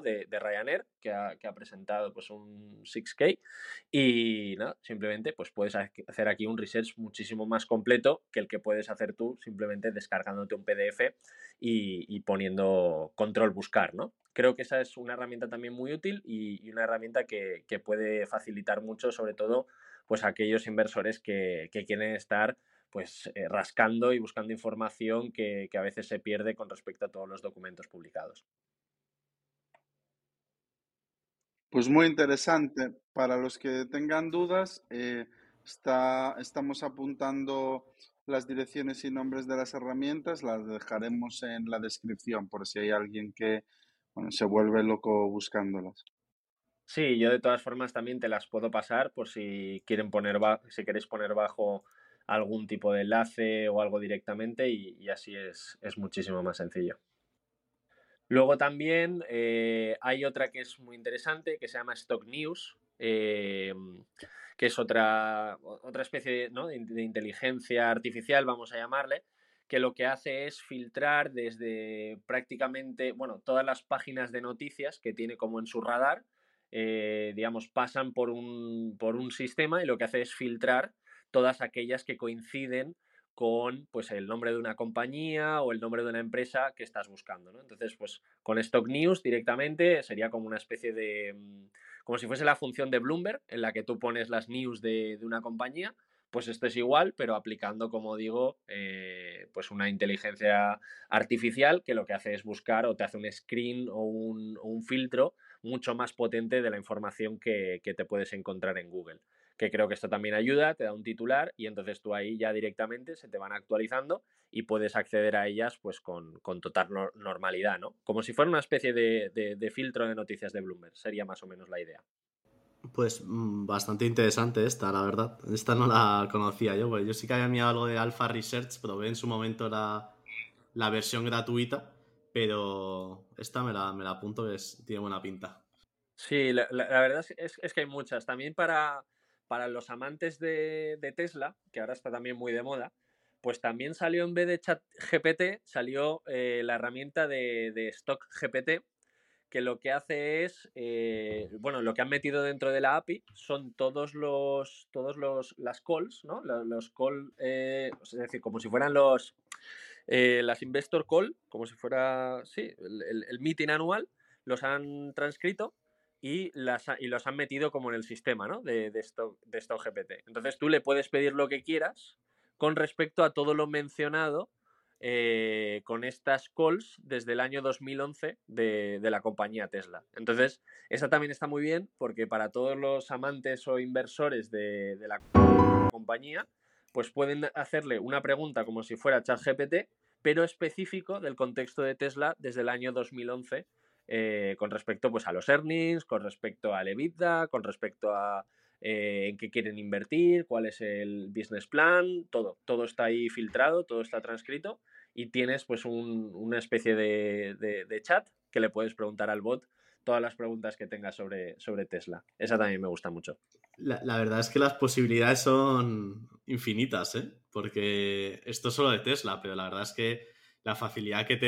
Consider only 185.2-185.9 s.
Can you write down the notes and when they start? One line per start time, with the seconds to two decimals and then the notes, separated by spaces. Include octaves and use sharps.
185.34 G#1 F#2 D#3 G3 B3 C#6
185.59 B5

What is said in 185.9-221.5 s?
compañía, pues pueden hacerle una pregunta como si fuera ChatGPT pero específico del contexto de Tesla desde el año 2011 eh, con respecto pues, a los earnings, con respecto al EBITDA, con respecto a eh, en qué quieren invertir, cuál es el business plan, todo, todo está ahí filtrado, todo está transcrito y tienes pues una especie de, chat que le puedes preguntar al bot todas las preguntas que tengas sobre, sobre Tesla. Esa también me gusta mucho. La, verdad es que las posibilidades son infinitas, ¿eh? Porque esto es solo de Tesla, pero la verdad es que la facilidad que te